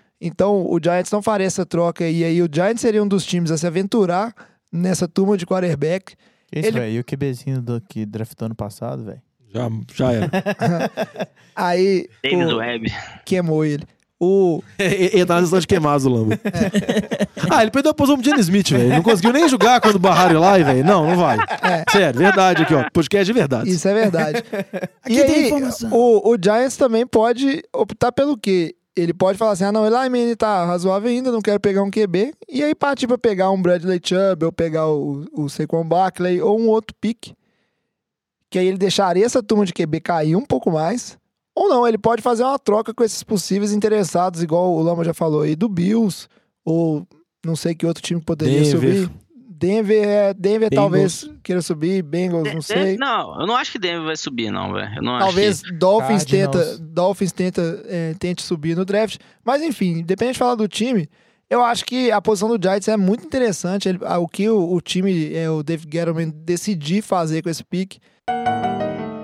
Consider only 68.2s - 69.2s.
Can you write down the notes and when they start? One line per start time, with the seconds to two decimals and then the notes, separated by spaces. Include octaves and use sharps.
68.28 A#3 F#5
68.46 A2 F#5
68.62 G3 F#5
68.80 D#4 D#5
68.98 A3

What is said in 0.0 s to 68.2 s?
Então o Giants não faria essa troca e aí o Giants seria um dos times a se aventurar nessa turma de quarterback. Que isso, Ele- velho? E o QBzinho do, que draftou ano passado, velho? Já, já era. Aí Davis o, Webb. queimou ele. O, Ele tá na de queimados do Lambo. É. Ah, ele perdeu a posição pro Jenny Smith, velho. Não conseguiu nem jogar quando barraram ele lá, velho. Não, não vai. Sério, verdade aqui, ó. Podcast de verdade. É. isso é verdade. e Aqui tem aí, informação. o, o Giants também pode optar pelo quê? Ele pode falar assim: ah, não, o Eli Manning tá razoável ainda, não quero pegar um QB. E aí partir pra pegar um Bradley Chubb, ou pegar o, o Saquon Barkley, ou um outro pick. Que aí ele deixaria essa turma de QB cair um pouco mais. Ou não, ele pode fazer uma troca com esses possíveis interessados, igual o Lama já falou aí, do Bills, ou não sei que outro time poderia Denver. subir. Denver, é, Denver Bengals. talvez queira subir, Bengals, não sei. Não, eu não acho que Denver vai subir, não, velho. Talvez Dolphins Cardinals. tenta, Dolphins tenta, é, tente subir no draft. Mas enfim, independente de falar do time, Eu acho que a posição do Giants é muito interessante. Ele- o que o, o time, é, o David Gettleman, decidir fazer com esse pick